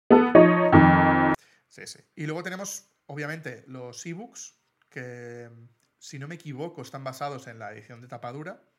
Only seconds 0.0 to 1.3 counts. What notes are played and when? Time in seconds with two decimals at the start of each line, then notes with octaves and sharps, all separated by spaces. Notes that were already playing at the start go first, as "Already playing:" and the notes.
0.10 B3 A4
0.35 F3 D#4 C#5 D#5
0.72 F2 D#3 F3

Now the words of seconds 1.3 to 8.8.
sí, sí. Y luego tenemos, obviamente, los ebooks, que si no me equivoco están basados en la edición de tapadura